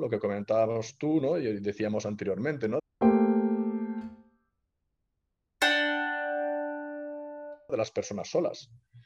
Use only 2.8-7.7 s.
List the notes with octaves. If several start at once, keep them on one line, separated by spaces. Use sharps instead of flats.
A3 A#3 G4 C5 G5
D4 F#5 G5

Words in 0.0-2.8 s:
Lo que comentábamos tú, ¿no? Y decíamos anteriormente, ¿no?